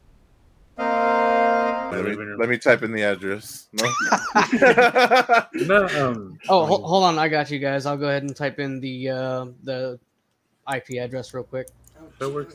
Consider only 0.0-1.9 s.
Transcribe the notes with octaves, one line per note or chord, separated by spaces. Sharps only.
A#3 C4 D#5 F5